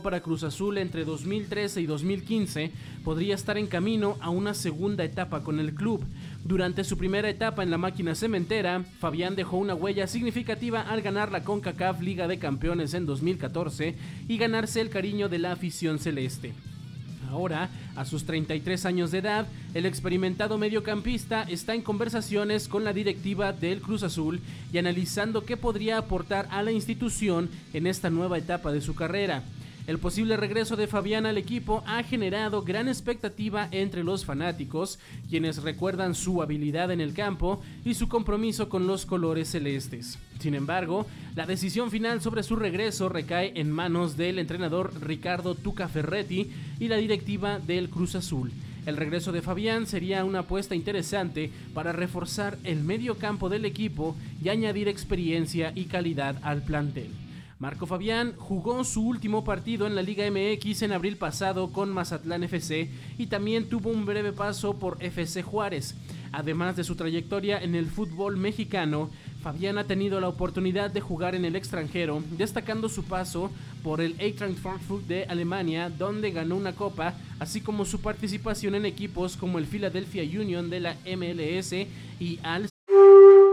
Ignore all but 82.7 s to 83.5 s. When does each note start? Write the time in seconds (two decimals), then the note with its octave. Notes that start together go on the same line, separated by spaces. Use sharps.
82.89 G4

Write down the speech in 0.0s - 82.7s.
para Cruz Azul entre 2013 y 2015, podría estar en camino a una segunda etapa con el club. Durante su primera etapa en la máquina cementera, Fabián dejó una huella significativa al ganar la CONCACAF Liga de Campeones en 2014 y ganarse el cariño de la afición celeste. Ahora, a sus 33 años de edad, el experimentado mediocampista está en conversaciones con la directiva del Cruz Azul y analizando qué podría aportar a la institución en esta nueva etapa de su carrera. El posible regreso de Fabián al equipo ha generado gran expectativa entre los fanáticos, quienes recuerdan su habilidad en el campo y su compromiso con los colores celestes. Sin embargo, la decisión final sobre su regreso recae en manos del entrenador Ricardo Tuca Ferretti y la directiva del Cruz Azul. El regreso de Fabián sería una apuesta interesante para reforzar el medio campo del equipo y añadir experiencia y calidad al plantel. Marco Fabián jugó su último partido en la Liga MX en abril pasado con Mazatlán FC y también tuvo un breve paso por FC Juárez. Además de su trayectoria en el fútbol mexicano, Fabián ha tenido la oportunidad de jugar en el extranjero, destacando su paso por el Eintracht Frankfurt de Alemania, donde ganó una copa, así como su participación en equipos como el Philadelphia Union de la MLS y Al